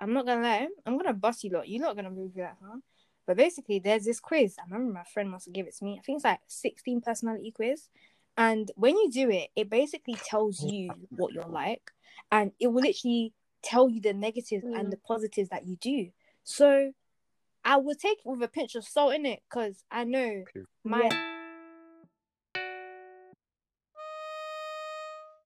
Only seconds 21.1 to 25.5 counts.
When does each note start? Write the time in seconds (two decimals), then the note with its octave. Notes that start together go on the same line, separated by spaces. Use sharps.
21.11 E4 A5
22.55 F#4 D5
23.97 D#5